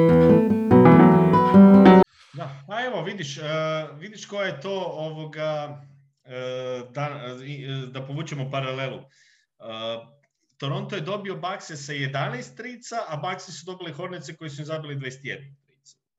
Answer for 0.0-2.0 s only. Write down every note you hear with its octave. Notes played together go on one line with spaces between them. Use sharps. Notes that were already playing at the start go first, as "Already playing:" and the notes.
Already playing: E3
E2
A3
A3
B2 F#3
E3
A3
F#3
E2
B4
G3
C4
F#3